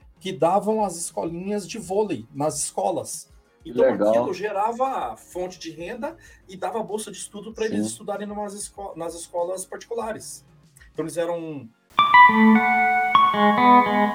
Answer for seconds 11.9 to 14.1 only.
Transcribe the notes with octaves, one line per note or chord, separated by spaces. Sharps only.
D6
B5
A3
F#5
C#6
G#3
B3
G#3